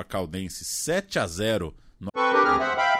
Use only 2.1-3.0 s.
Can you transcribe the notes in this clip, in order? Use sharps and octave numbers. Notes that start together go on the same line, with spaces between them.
C4 A4 B4 C#6
D4 G4 A#4 B4
D2 C4 G4 G#4 F6
C5 E5 F#5
E5 F5 G5 B5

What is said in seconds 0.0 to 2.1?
Caldense 7 a 0 no